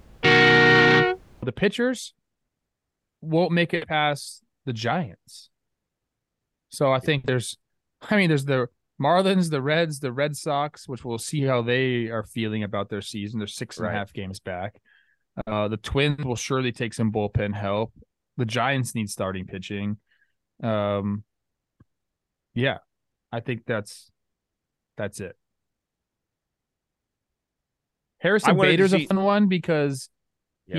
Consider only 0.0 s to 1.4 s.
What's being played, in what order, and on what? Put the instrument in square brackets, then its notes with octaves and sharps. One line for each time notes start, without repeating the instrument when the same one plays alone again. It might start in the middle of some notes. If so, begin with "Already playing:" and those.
[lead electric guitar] B2 D#3 [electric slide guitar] F#4 [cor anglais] A#4